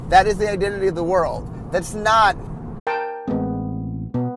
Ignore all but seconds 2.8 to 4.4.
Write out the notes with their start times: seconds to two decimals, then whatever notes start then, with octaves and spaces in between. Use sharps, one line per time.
2.87 A#4 G5 A5
3.28 A1 G#3 B3 C4
4.14 B2 B3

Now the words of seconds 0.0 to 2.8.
That is the identity of the world. That's not.